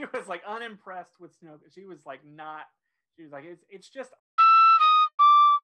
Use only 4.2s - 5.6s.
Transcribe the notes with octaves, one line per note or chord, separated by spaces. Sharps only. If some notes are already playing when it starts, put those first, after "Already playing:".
E6
D#6
D6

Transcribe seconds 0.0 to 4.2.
was like unimpressed with snow. She was like not. She was like it's it's just